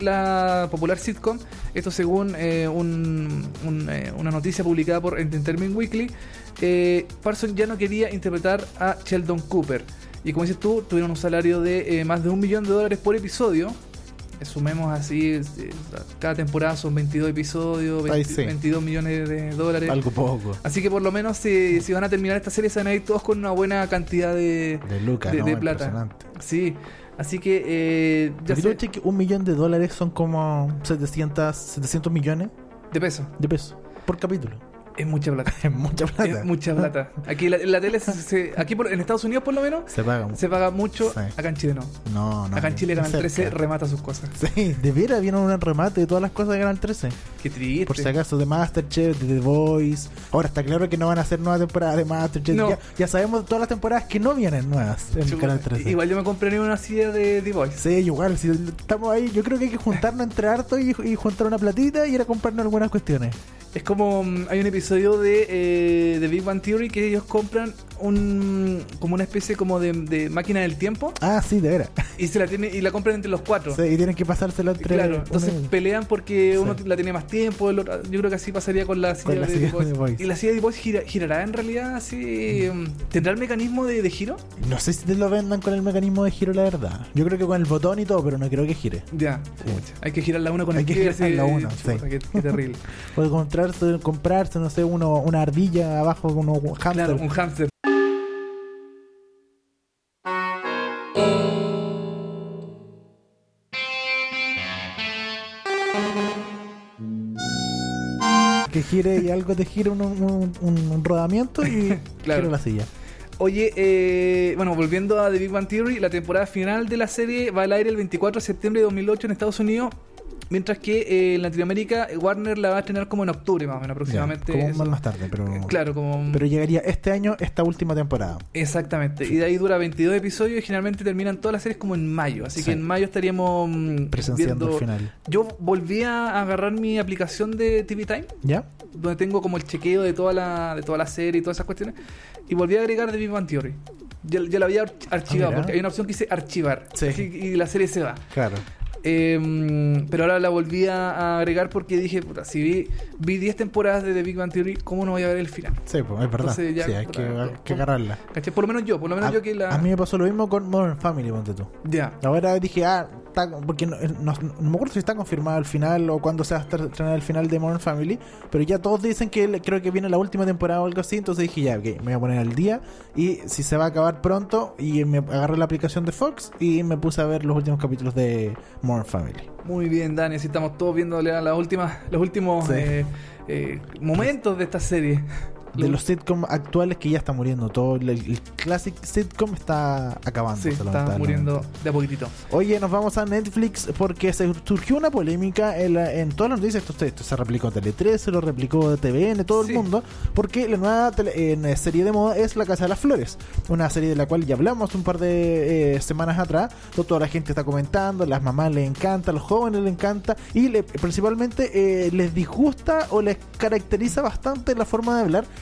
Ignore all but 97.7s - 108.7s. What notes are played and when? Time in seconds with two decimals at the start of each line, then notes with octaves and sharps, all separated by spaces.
97.84 C#4 G4
100.25 F#3 F#4
100.63 B2 D#4 A#4 C5 G#5
101.15 A1 G3 G#3 E4
103.73 C4
104.33 C4
104.57 F#2
104.98 A3
105.66 G4
105.94 G#3
106.16 G#3
106.99 A2
107.38 B1 F#5
108.21 A3 A#3 G5 C6